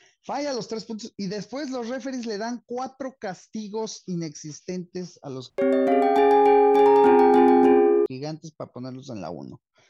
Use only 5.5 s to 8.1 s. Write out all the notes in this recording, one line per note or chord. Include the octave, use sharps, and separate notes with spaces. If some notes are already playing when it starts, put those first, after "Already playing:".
C4 G4 C#5
D#5
C#4 G#4 F5
G5
C#4 G#4 G#5
G#5
C#4 G#4 G5
C#4 G#4 G#5
A#5
G#5
C4 F4 G#4 G5
G5
C4 F4 G#4 G#5
G5
C#4 F4 G#4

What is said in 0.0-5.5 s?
Falla los tres puntos y después los referees le dan cuatro castigos inexistentes a los